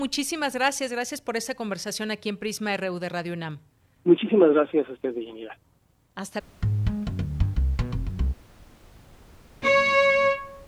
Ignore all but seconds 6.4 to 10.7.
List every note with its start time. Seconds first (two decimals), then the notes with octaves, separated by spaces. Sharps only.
6.63 G#2
6.87 G#3
7.07 F#2
7.19 D2
7.40 G2
7.56 C2
7.79 B2
7.92 F1
8.07 F#2
8.19 C2
9.64 C#5